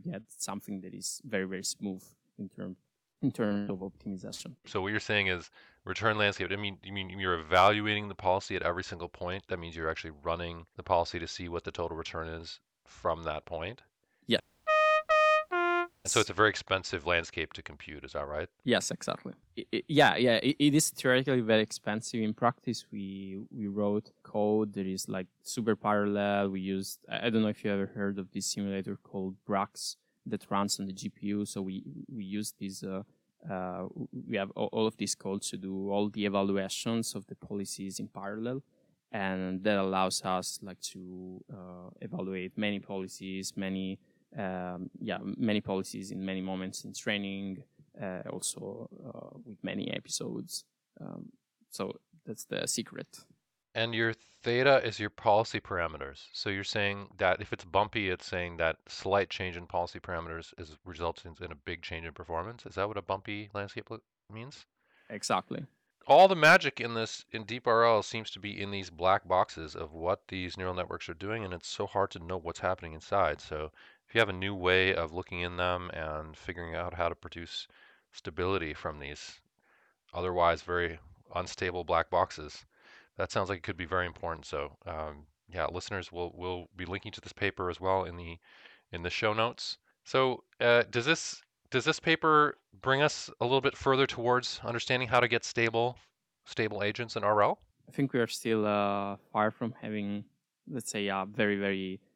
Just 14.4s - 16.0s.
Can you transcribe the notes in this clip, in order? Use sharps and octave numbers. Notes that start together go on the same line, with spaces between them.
D#5
D#5
F4